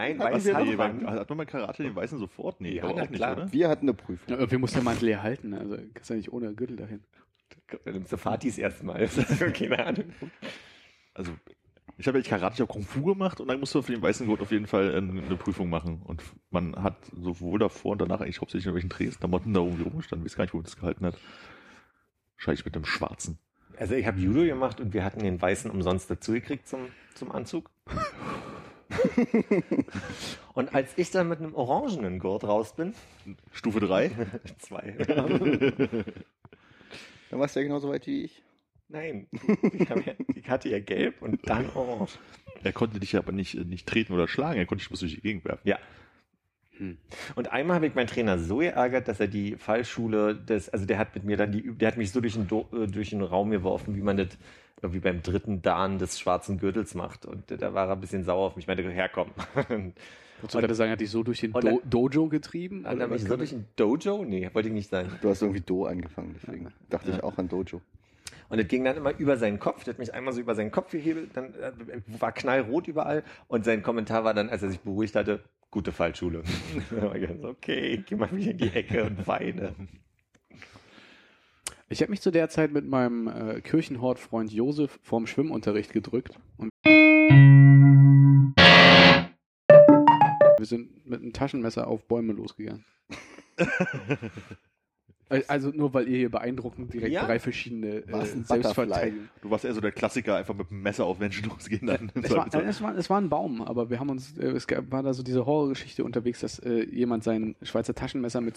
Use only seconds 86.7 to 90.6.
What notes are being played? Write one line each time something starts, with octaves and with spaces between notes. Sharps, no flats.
D#4
C#3
F2 C#4
D5
D4
A#5
G#5
D5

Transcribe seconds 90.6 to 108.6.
wir sind mit einem Taschenmesser auf Bäume losgegangen. Al- also nur weil ihr hier beeindruckend direkt Ja. drei verschiedene äh, Selbstverteidigung. Du warst eher so der Klassiker, einfach mit dem Messer auf Menschen losgehen. Dann Es war, äh, es, war, es war ein Baum, aber wir haben uns, äh, es gab, war da so diese Horrorgeschichte unterwegs, dass äh, jemand sein Schweizer Taschenmesser mit